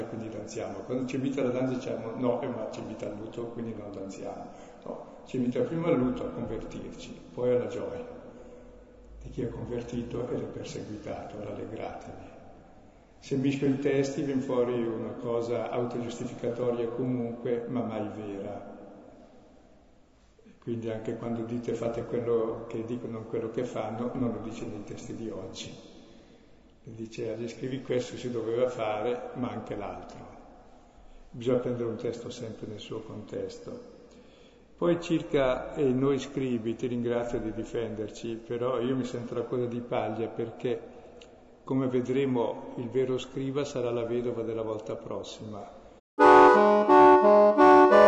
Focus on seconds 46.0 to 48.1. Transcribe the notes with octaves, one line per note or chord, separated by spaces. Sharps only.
D4 F#4 G#4 B4
G#3
D4 F#4
G#3
D4 F#4
G#3 B4 D5